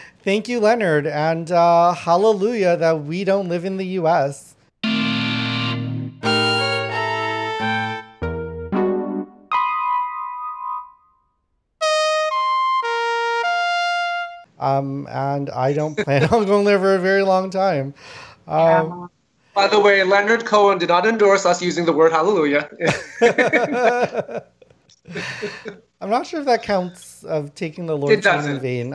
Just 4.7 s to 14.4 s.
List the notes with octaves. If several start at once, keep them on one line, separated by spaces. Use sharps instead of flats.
A#2 D#3 A3 C4 D4 F4
A2 D#4 G4 A#4 F6
C#5
E4 A4 A#5
A2 G5
E2 A#4
G3 G#3 B3 D4 F#4
B5 C6 D#6
D#5
C6
A#4
F5